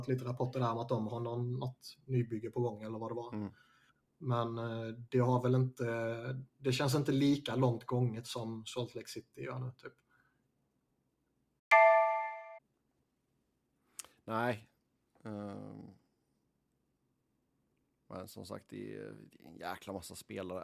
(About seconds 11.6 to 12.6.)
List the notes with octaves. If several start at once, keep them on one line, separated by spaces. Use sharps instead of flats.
E5 A5 D6 A6 C7 D7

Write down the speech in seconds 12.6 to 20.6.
Nej. Ehm. men som sagt, det är en jäkla massa spelare.